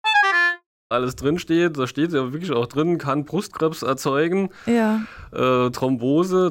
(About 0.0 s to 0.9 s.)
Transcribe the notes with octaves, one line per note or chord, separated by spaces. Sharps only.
A5
G#5
G4
F4